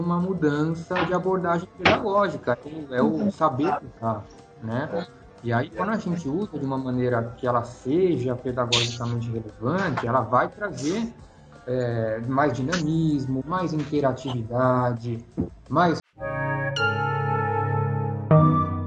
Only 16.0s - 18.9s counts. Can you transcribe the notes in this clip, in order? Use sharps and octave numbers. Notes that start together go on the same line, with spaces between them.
A1 C#3 D#4 C#5 G5
G#2 C#3 A4 A#4 G#5 F6
F#2 D#3 B3 D6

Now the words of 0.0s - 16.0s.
uma mudança de abordagem pedagógica, é o saber ficar, né? E aí, quando a gente usa de uma maneira que ela seja pedagogicamente relevante, ela vai trazer é, mais dinamismo, mais interatividade, mais